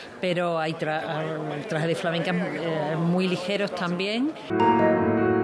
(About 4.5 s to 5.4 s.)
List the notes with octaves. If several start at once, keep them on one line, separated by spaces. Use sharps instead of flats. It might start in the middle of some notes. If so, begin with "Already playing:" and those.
Already playing: A2 F#3 F#4
A#3 A#5
F#3 D#5
A2
F#4